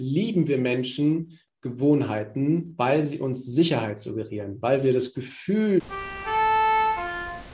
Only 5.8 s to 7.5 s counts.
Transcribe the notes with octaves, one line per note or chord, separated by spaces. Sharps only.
G4
A4
F4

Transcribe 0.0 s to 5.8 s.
lieben wir Menschen Gewohnheiten, weil sie uns Sicherheit suggerieren, weil wir das Gefühl